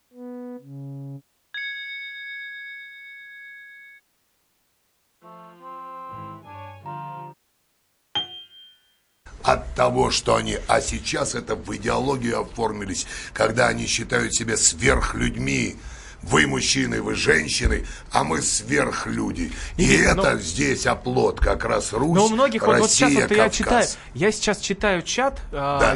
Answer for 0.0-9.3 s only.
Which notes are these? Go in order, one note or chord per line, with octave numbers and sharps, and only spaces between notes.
B3
C#3
G#6 C#7
F3 A3
C4
G#1 E3 E4
G2 D4 C#5 G#5
D3 F3 G3 F4 A#5
G7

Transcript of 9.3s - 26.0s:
от того, что они... А сейчас это в идеологию оформились, когда они считают себя сверхлюдьми. Вы мужчины, вы женщины, а мы сверхлюди. И ну- это здесь оплот как раз Русь, Но у многих, вот, вот Россия, сейчас вот я читаю, я сейчас читаю чат, э, Да.